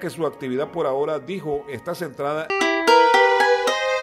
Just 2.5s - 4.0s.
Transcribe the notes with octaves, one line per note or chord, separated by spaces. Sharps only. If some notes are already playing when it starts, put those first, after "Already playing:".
Already playing: G4
E4
A#4 B4
G4
G#5
C5 D#5